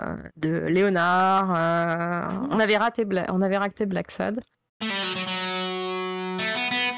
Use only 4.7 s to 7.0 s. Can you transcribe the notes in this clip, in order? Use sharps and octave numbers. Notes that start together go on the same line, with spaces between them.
A3
G3
F#3
F#3
F#3
A3
B3
B3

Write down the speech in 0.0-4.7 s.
de Léonard on avait raté on avait raté Black Sad